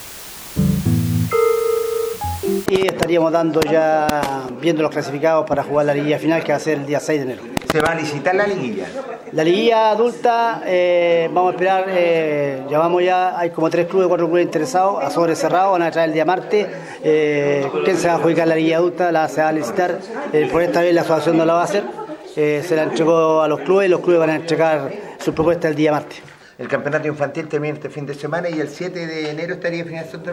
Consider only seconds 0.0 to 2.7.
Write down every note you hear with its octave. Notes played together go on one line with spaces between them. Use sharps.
B1 F2 D3 F3 G3
F#2 A2 E3 B3
A4 A#4 D#6 E6 C7
F2 G#5
G3 F4 G4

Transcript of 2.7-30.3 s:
Y estaríamos dando ya, viendo los clasificados para jugar la liguilla final, que va a ser el día 6 de enero. Se va a licitar la liguilla. La liguilla adulta, eh, vamos a esperar, eh, ya vamos ya, hay como tres clubes, cuatro clubes interesados, a sobre cerrado, van a traer el día martes. Eh, ¿Quién se va a adjudicar la liguilla adulta? La se va a licitar. Eh, por esta vez la asociación no la va a hacer. Se la entregó a los clubes y los clubes van a entregar su propuesta el día martes. El campeonato infantil termina este fin de semana y el 7 de enero estaría finalizando